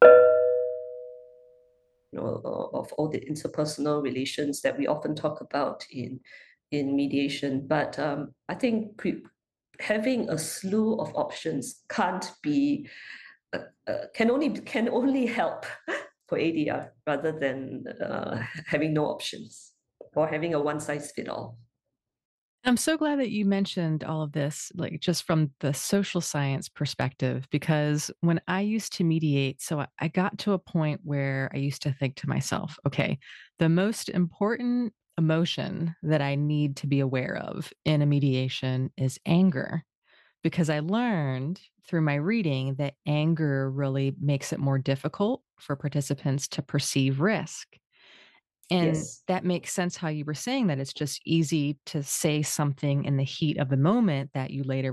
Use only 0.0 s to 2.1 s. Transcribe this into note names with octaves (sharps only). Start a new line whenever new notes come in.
B4 D#5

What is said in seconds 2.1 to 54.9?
know of all the interpersonal relations that we often talk about in in mediation. But um, I think having a slew of options can't be uh, uh, can only can only help for ADR rather than uh, having no options or having a one size fit all. I'm so glad that you mentioned all of this, like just from the social science perspective, because when I used to mediate, so I got to a point where I used to think to myself, okay, the most important emotion that I need to be aware of in a mediation is anger because I learned through my reading that anger really makes it more difficult for participants to perceive risk. And yes. that makes sense how you were saying that it's just easy to say something in the heat of the moment that you later